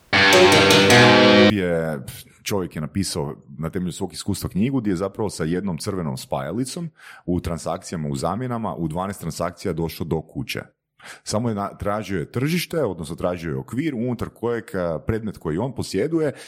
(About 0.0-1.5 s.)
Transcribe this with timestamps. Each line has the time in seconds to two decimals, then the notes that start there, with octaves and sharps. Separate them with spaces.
0.13 G2
0.33 F#3
0.52 D#3
0.70 D#3
0.90 G#2 B2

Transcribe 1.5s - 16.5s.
je, pf, čovjek je napisao na temelju svog iskustva knjigu gdje je zapravo sa jednom crvenom spajalicom u transakcijama, u zamjenama, u 12 transakcija došao do kuće. Samo je na, tražio je tržište, odnosno tražio je okvir unutar kojeg a, predmet koji on posjeduje